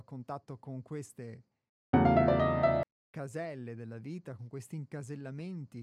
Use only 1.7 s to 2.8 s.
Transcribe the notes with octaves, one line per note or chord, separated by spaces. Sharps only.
E2 C#3 F#3 A3 F#5
F5
E5
D5
D#5
E5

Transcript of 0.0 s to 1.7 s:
a contatto con queste